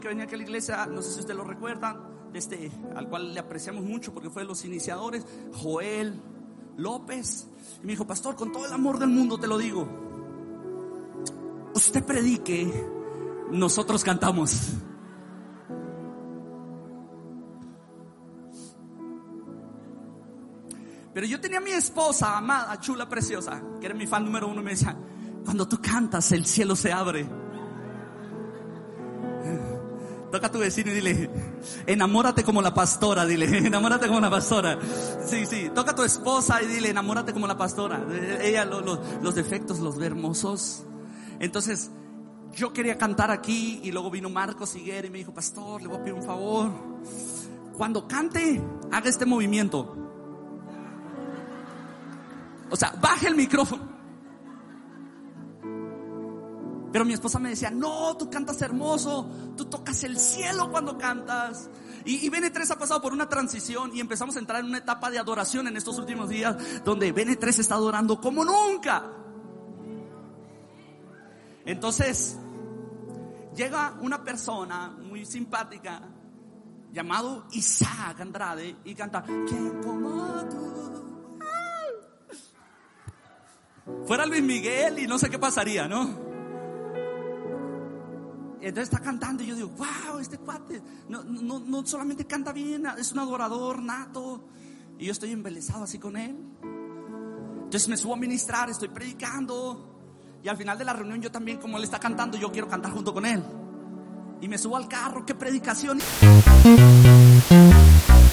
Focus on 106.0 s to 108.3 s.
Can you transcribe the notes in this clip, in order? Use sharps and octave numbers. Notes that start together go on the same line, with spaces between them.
G#2
C2
A#3
B2
B2
F3
D#2
B1